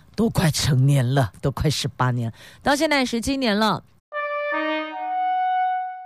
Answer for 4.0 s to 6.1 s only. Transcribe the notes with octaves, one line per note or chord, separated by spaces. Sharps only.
D5
D#4
F#5